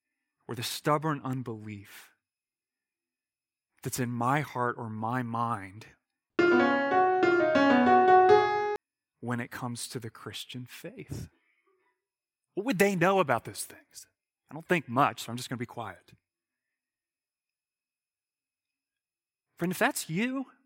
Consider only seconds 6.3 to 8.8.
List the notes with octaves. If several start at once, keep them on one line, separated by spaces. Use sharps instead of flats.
F4
B3
C#4
F#4
F4
D#4
C#4
B3
F#4
F#4
G#4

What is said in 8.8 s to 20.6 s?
when it comes to the Christian faith? What would they know about those things? I don't think much, so I'm just going to be quiet. Friend, if that's you,